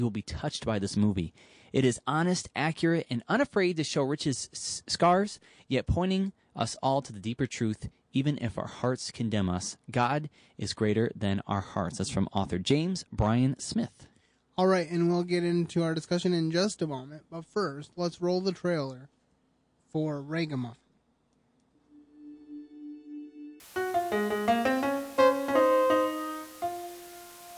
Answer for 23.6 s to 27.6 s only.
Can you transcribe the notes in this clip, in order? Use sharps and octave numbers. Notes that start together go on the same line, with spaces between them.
F#4
F4
G#3
G#3
A#3
C4
C#4
C#4 C5
C#4
D#4 C5
D#4
F4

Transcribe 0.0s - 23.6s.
will be touched by this movie. It is honest, accurate, and unafraid to show Rich's s- scars, yet pointing us all to the deeper truth, even if our hearts condemn us. God is greater than our hearts. That's from author James Bryan Smith. All right, and we'll get into our discussion in just a moment. But first, let's roll the trailer for Ragamuffin.